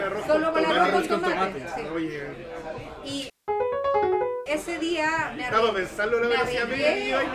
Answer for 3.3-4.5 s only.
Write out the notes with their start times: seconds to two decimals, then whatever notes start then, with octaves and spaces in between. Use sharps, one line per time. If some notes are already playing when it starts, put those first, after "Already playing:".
3.48 G#4
3.60 B4
3.72 C#5
3.84 C#5
3.94 G#4
4.02 F#4
4.12 G#4
4.21 B4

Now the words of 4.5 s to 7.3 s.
ese día me estaba arre- pensando la me velocidad media arriesgué. de la,